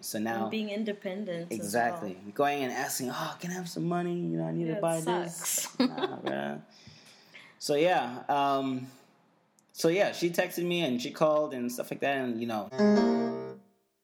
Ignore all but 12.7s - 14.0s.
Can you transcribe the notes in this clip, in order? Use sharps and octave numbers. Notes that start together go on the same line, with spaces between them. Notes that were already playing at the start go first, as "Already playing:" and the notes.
Already playing: C3
G#3
C2 A#3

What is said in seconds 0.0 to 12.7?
So now And being independent. Exactly. well. Going and asking, oh, can I have some money? You know, I need Yeah, to buy this. Nah. So yeah, um, so yeah, she texted me and she called and stuff like that, and you know,